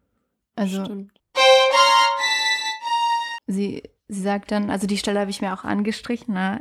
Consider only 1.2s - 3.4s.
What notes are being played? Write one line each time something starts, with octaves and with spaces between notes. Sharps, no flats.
C5 G5
C#5 A#5 C6 F6
A5 B6
A#5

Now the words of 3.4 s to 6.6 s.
sie, sie sagt dann, also die Stelle habe ich mir auch angestrichen, ne?